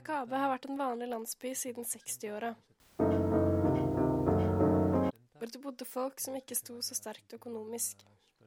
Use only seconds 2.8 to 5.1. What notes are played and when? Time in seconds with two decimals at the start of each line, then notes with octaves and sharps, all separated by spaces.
2.99 F#1 F#2 E3 A3 D#4
3.31 F#1 F#2 E3 A3 D#4
3.63 C#2 C3 D#3
3.94 C#2 C3 D#3
4.26 F#1 F#2 D#3 F#3 A3
4.59 F#1 F#2 D#3 F#3 A3
4.92 F#3 C4 D#4 G#4